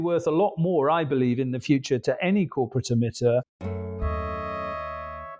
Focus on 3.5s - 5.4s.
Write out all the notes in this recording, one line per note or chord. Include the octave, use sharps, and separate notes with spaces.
F#2 A3
D#2 C#5 D#5 E5